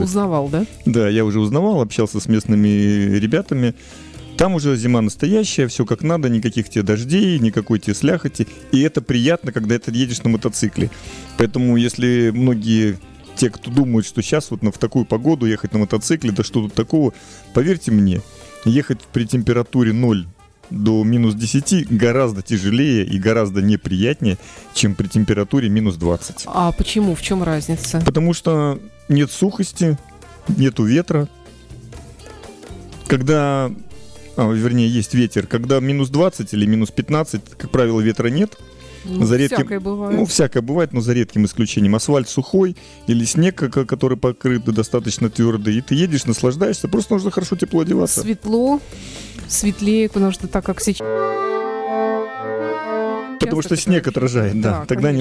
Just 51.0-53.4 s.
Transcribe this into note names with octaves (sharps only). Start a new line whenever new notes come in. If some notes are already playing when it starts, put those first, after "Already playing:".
Already playing: A2
G4
A3
C4
A3
C4
A2
D#4
A3
C4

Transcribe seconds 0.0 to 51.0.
Ты узнавал, да? Да, я уже узнавал, общался с местными ребятами. Там уже зима настоящая, все как надо, никаких тебе дождей, никакой тебе сляхоти. И это приятно, когда ты едешь на мотоцикле. Поэтому если многие те, кто думают, что сейчас вот в такую погоду ехать на мотоцикле, да что тут такого, поверьте мне, ехать при температуре 0 до минус 10 гораздо тяжелее и гораздо неприятнее, чем при температуре минус 20. А почему? В чем разница? Потому что нет сухости, нету ветра. Когда а, вернее, есть ветер. Когда минус 20 или минус 15, как правило, ветра нет. Ну, за редким, всякое бывает. Ну, всякое бывает, но за редким исключением. Асфальт сухой или снег, который покрыт достаточно твердый, и ты едешь, наслаждаешься, просто нужно хорошо тепло одеваться. Светло, светлее, потому что так как сейчас...